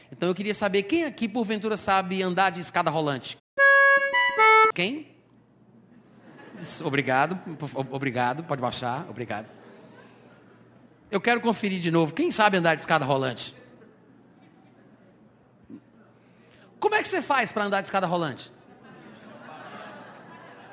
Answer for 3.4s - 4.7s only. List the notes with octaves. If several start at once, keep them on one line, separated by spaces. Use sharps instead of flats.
C#5
B5
A4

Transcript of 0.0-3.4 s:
Então eu queria saber quem aqui, porventura, sabe andar de escada rolante?